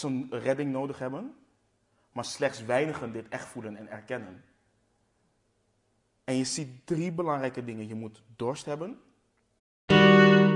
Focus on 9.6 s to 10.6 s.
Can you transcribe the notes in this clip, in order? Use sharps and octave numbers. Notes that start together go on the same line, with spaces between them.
D#3 G3 F#4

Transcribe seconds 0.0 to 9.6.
ze een redding nodig hebben, maar slechts weinigen dit echt voelen en erkennen. En je ziet drie belangrijke dingen. Je moet dorst hebben.